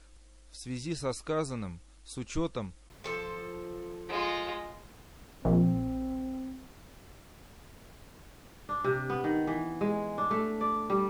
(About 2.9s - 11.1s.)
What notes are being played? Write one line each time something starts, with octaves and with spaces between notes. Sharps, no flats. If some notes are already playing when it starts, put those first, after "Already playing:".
F3 A4 C5
G#3 F4
A#1 C4
D4
C3
B3
D#3
E3
G#3
D4
A3
D5
G3